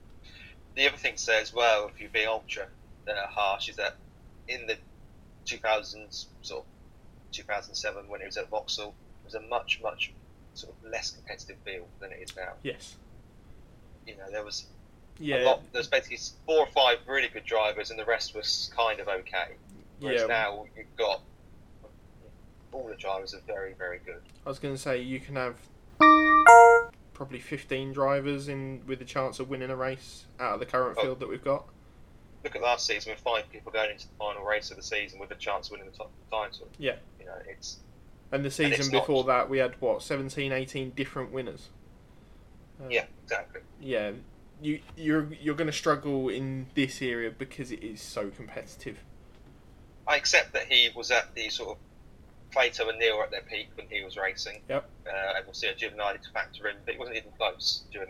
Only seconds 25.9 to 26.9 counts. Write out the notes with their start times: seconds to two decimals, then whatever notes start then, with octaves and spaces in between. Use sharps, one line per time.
26.00 D#4 D6 A#6
26.46 A#4 F5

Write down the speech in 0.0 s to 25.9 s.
The other thing to say as well, if you're being ultra uh, harsh, is that in the 2000s, sort of 2007, when it was at Vauxhall, it was a much, much sort of less competitive field than it is now. Yes. You know, there was Yeah. lot. There's basically four or five really good drivers, and the rest was kind of okay. Whereas Yeah. now you've got all the drivers are very, very good. I was going to say you can have